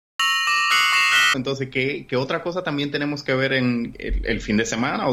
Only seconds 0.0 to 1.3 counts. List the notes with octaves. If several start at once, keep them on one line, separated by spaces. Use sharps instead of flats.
C#6 E6 A#6 F7 F#7
D6 A#6
D#6 E6 F#6 C7 C#7 F#7
C#6 A#6 C7 E7 F7
F6 F#6 A#6 B6 E7 G7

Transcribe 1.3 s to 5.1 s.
Entonces, ¿qué, qué otra cosa también tenemos que ver en el, fin de semana o